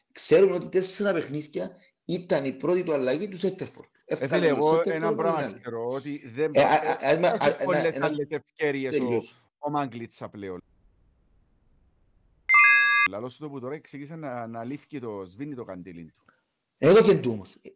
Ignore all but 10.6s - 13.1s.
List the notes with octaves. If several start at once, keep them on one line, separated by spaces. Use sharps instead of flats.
D6 G#6 C7 D#7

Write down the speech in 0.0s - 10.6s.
ξέρουμε ότι τέσσερα παιχνίδια ήταν η πρώτη του αλλαγή του Σέτερφορτ. Φίλε, εγώ ένα πράγμα ξέρω, ότι δεν έχει πολλές άλλες ευκαιρίες ο Μάγκλητσα πλέον.